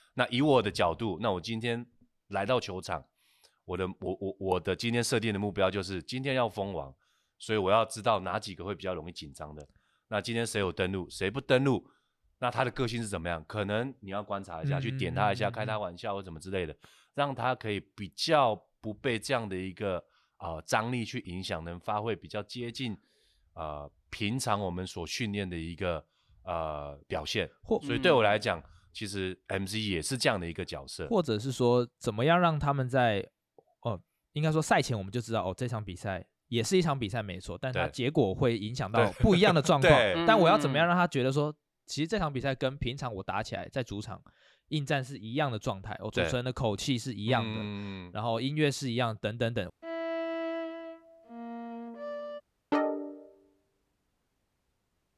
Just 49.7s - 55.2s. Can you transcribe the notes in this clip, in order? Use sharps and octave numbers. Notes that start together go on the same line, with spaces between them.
E4
A#3
D5
D4 G4 A4 A#4 D5 D#5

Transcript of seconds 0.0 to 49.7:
那以我的角度，那我今天来到球场。我的我我我的今天设定的目标就是今天要封王，所以我要知道哪几个会比较容易紧张的。那今天谁有登录，谁不登录？那他的个性是怎么样？可能你要观察一下，嗯、去点他一下，嗯、开他玩笑或什么之类的，嗯、让他可以比较不被这样的一个啊、呃、张力去影响，能发挥比较接近啊、呃、平常我们所训练的一个呃表现。或所以对我来讲，嗯、其实 MC 也是这样的一个角色，或者是说怎么样让他们在。哦，应该说赛前我们就知道，哦，这场比赛也是一场比赛没错，但它结果会影响到不一样的状 况。但我要怎么样让他觉得说，其实这场比赛跟平常我打起来在主场应战是一样的状态，哦，主持人的口气是一样的，对然后音乐是一样，等等等。